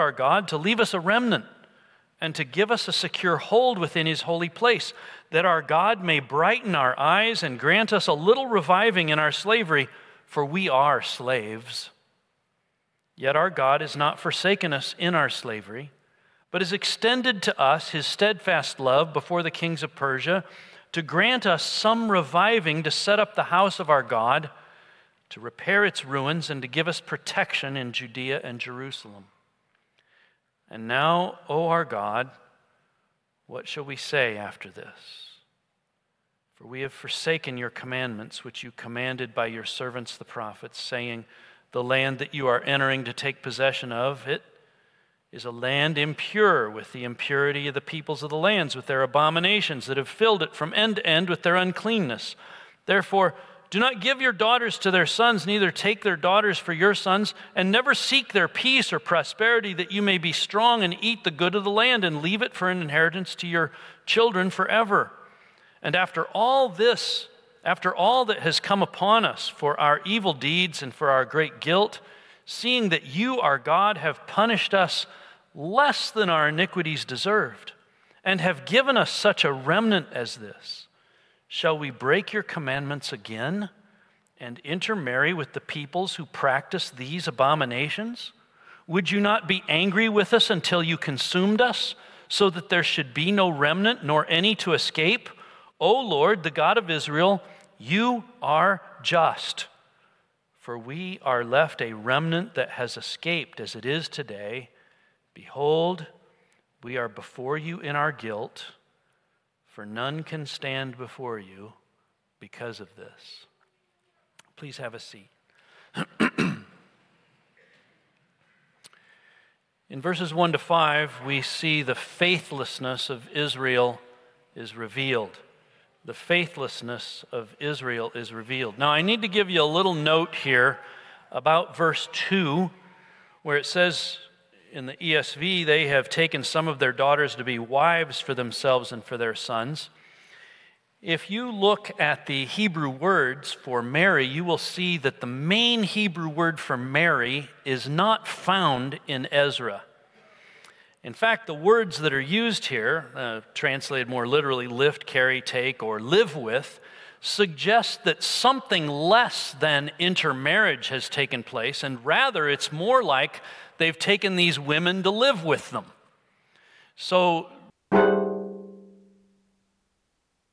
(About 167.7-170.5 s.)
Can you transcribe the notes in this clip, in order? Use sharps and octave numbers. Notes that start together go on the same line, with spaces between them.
G3 E4 G#4 A4 C5 F#5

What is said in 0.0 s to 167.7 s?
our God to leave us a remnant and to give us a secure hold within his holy place, that our God may brighten our eyes and grant us a little reviving in our slavery, for we are slaves. Yet our God has not forsaken us in our slavery, but has extended to us his steadfast love before the kings of Persia to grant us some reviving to set up the house of our God to repair its ruins, and to give us protection in Judea and Jerusalem. And now, O our God, what shall we say after this? For we have forsaken your commandments, which you commanded by your servants the prophets, saying, The land that you are entering to take possession of, it is a land impure with the impurity of the peoples of the lands, with their abominations that have filled it from end to end with their uncleanness. Therefore, do not give your daughters to their sons, neither take their daughters for your sons, and never seek their peace or prosperity, that you may be strong and eat the good of the land, and leave it for an inheritance to your children forever. And after all this, after all that has come upon us for our evil deeds and for our great guilt, seeing that you, our God, have punished us less than our iniquities deserved, and have given us such a remnant as this, Shall we break your commandments again and intermarry with the peoples who practice these abominations? Would you not be angry with us until you consumed us, so that there should be no remnant nor any to escape? O Lord, the God of Israel, you are just. For we are left a remnant that has escaped as it is today. Behold, we are before you in our guilt for none can stand before you because of this. Please have a seat. In verses 1 to 5, we see the faithlessness of Israel is revealed. The faithlessness of Israel is revealed. Now, I need to give you a little note here about verse 2, where it says, in the ESV, they have taken some of their daughters to be wives for themselves and for their sons. If you look at the Hebrew words for marry, you will see that the main Hebrew word for marry is not found in Ezra. In fact, the words that are used here, uh, translated more literally, lift, carry, take, or live with, suggest that something less than intermarriage has taken place, and rather it's more like they've taken these women to live with them. So